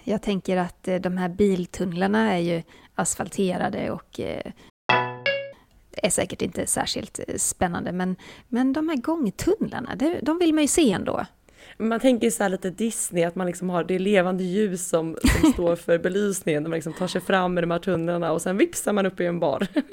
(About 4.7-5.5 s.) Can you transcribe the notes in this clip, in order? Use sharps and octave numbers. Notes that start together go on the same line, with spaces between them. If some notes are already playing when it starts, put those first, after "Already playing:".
B2 B3 E5
C#5